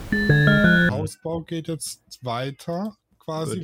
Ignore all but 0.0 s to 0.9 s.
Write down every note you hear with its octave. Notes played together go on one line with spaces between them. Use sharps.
G#3 A6
D3 G#6
G#3 F6
F3 F#6